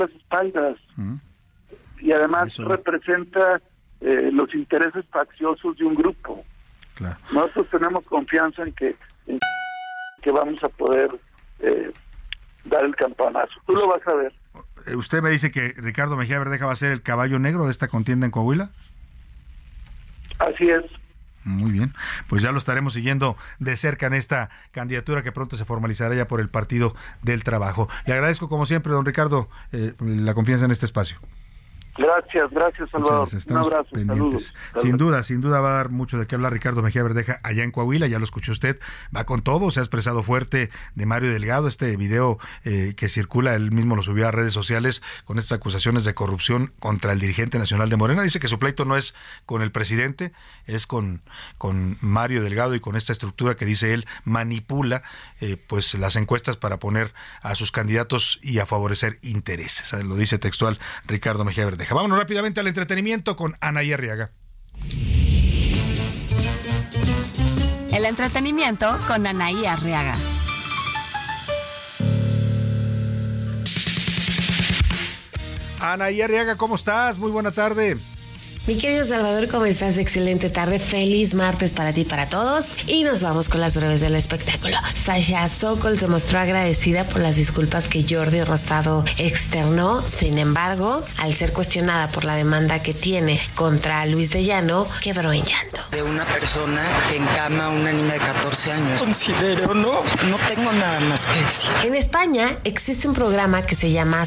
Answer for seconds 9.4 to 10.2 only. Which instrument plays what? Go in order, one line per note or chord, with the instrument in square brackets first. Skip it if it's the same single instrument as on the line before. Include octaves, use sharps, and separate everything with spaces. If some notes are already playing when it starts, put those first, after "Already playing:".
[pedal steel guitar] F#5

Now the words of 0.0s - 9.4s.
las espaldas y además representa eh, los intereses facciosos de un grupo. Nosotros tenemos confianza en que en